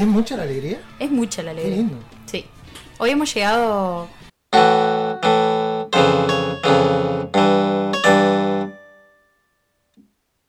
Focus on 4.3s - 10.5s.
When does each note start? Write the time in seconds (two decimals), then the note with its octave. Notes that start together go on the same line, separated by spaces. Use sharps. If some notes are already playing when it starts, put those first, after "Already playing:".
4.53 A2 E3 F#4
5.23 A2 E3
5.93 F2 C#3 E3 C5
6.29 C#5
6.64 F2 C#3 E3
7.34 G2 E3
7.94 C#5
8.04 G2 E3 D5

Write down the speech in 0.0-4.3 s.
es mucha la alegría? Es mucha la alegría. Qué lindo. Sí. Hoy hemos llegado,